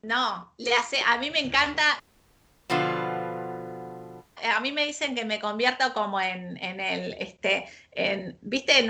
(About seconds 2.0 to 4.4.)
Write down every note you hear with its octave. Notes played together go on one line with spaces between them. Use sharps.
B2 D3 F3 B3 F4